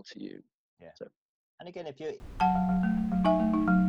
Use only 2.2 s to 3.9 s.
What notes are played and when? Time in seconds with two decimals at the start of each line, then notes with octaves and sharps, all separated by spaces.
2.40 F#3 F#5 A5
2.55 F#3
2.69 F#3
2.83 A3
2.97 A3
3.12 F#3
3.25 D#4 E5 G#5
3.40 A3
3.54 D#4
3.68 F#3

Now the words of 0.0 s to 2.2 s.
to you. Yeah. So, and again, if you're